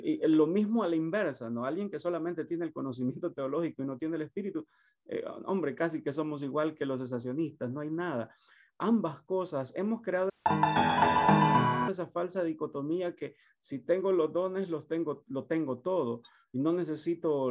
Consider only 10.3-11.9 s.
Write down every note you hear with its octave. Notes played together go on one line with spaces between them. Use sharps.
A5
D#3 B5
A5
E2 G#5
G#5
B5
E2 A5
B5
D#3 A5
B5
B2 B5